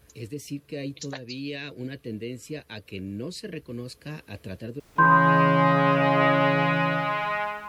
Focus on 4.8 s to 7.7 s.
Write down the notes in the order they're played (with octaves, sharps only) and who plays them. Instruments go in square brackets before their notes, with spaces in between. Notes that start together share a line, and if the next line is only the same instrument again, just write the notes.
[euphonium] C#3 [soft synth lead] E3 [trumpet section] G#3 [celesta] B5 C6 G6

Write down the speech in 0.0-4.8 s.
Es decir, que hay todavía una tendencia a que no se reconozca, a tratar de